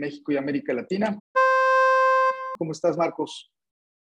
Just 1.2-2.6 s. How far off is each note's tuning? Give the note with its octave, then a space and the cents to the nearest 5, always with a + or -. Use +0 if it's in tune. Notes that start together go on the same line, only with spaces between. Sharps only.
C5 +0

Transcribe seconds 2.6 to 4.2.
¿Cómo estás, Marcos?